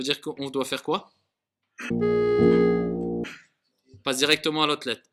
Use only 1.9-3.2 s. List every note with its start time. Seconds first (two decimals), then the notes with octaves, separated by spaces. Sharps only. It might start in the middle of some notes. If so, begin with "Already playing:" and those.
Already playing: A#1 A#2 A#3
2.02 G#4
2.38 A#1 A#2 A#3 C#4